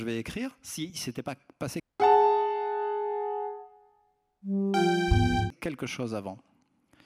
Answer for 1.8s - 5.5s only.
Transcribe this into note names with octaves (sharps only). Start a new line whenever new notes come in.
G#4 F#5 A5
G3
F3 F4 G5
E2 G#2 B3